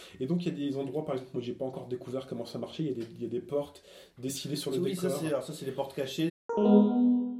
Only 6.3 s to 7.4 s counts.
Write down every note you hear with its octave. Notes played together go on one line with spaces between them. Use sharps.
A#4
G#3
B3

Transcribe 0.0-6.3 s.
Et donc, il y a des endroits, par exemple, moi, j'ai pas encore découvert comment ça marchait. Il y a des, il y a des portes dessinées sur le Oui, ça décor. c'est alors ça c'est les portes cachées.